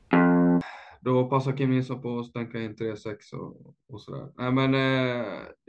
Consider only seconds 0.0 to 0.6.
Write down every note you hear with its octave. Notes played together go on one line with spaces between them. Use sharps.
F2